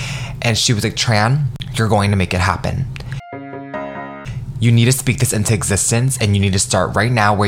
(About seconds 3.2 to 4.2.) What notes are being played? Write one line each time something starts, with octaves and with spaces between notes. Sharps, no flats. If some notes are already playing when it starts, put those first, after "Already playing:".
Already playing: F5
C#3
C#3
C#2 D#5
C#2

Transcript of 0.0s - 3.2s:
And she was like, Tran, you're going to make it happen.